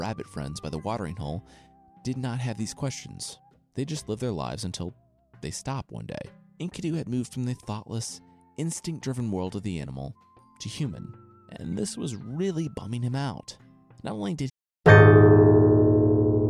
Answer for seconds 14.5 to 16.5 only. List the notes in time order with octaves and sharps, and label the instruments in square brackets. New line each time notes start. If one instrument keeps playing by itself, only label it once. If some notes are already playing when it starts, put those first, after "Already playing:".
[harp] D#1 G#2 D#5 G6 A6 C#7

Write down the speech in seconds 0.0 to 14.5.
rabbit friends by the watering hole, did not have these questions. They just lived their lives until they stopped one day. Enkidu had moved from the thoughtless, instinct driven world of the animal to human, and this was really bumming him out. Not only did